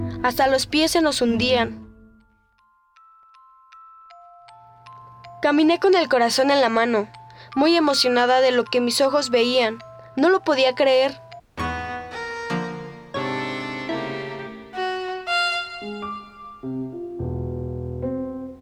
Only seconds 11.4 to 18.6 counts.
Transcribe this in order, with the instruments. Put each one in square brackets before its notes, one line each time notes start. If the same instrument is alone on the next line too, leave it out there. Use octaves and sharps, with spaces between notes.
[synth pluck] E2 G#2 C#6 [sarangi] B3
[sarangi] A#4
[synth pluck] D3 F3 A#3
[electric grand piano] G#2 C3 [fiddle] D4 A4 [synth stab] C#5
[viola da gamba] C#3 A3 G4 [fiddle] A#3 [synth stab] E4
[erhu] F#4
F5
[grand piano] G#3
D6
C3
F4
E1
C4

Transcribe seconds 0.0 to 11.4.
hasta los pies se nos hundían. Caminé con el corazón en la mano, muy emocionada de lo que mis ojos veían. No lo podía creer.